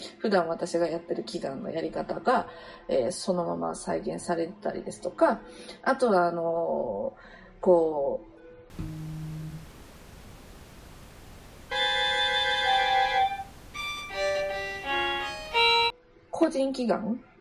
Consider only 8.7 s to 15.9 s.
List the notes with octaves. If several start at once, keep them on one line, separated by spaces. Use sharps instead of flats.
D#3
B4 C5 G#5 G6 A6
G5
D6
G4 D5
G4
C#4 F4
D#5
A#4 E6